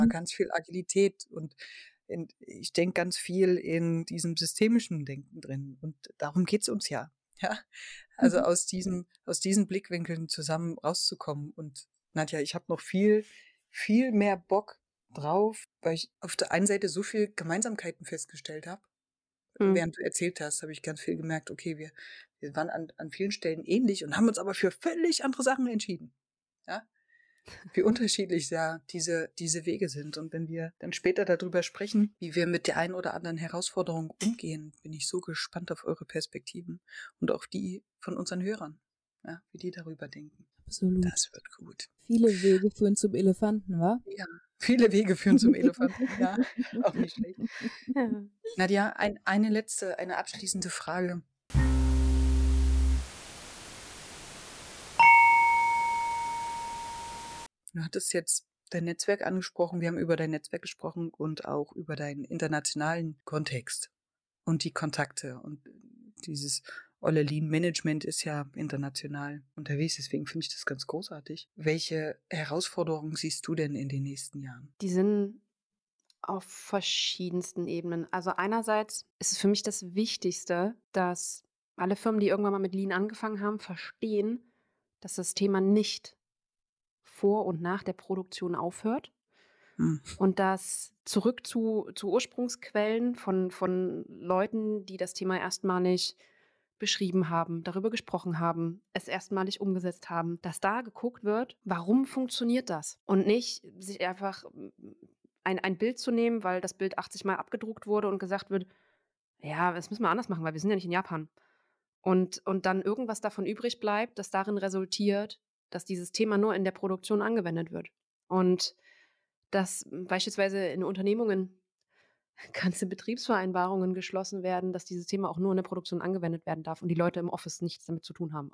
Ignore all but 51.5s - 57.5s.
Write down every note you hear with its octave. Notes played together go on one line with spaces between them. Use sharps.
C2 C3 C4
A#5 C#7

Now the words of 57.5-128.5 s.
Du hattest jetzt dein Netzwerk angesprochen. Wir haben über dein Netzwerk gesprochen und auch über deinen internationalen Kontext und die Kontakte und dieses Olle Lean Management ist ja international unterwegs, deswegen finde ich das ganz großartig. Welche Herausforderungen siehst du denn in den nächsten Jahren? Die sind auf verschiedensten Ebenen. Also einerseits ist es für mich das Wichtigste, dass alle Firmen, die irgendwann mal mit Lean angefangen haben, verstehen, dass das Thema nicht vor und nach der Produktion aufhört. Hm. Und dass zurück zu, zu Ursprungsquellen von, von Leuten, die das Thema erstmalig beschrieben haben, darüber gesprochen haben, es erstmalig umgesetzt haben, dass da geguckt wird, warum funktioniert das? Und nicht sich einfach ein, ein Bild zu nehmen, weil das Bild 80 Mal abgedruckt wurde und gesagt wird, ja, das müssen wir anders machen, weil wir sind ja nicht in Japan. Und, und dann irgendwas davon übrig bleibt, das darin resultiert, dass dieses Thema nur in der Produktion angewendet wird. Und dass beispielsweise in Unternehmungen ganze Betriebsvereinbarungen geschlossen werden, dass dieses Thema auch nur in der Produktion angewendet werden darf und die Leute im Office nichts damit zu tun haben.